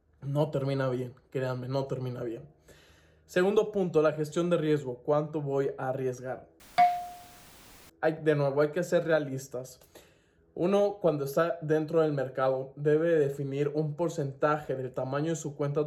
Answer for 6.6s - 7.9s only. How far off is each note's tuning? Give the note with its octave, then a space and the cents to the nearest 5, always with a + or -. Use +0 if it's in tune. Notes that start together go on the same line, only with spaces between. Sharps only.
F5 +25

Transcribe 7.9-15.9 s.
Hay, de nuevo, hay que ser realistas. Uno, cuando está dentro del mercado, debe definir un porcentaje del tamaño de su cuenta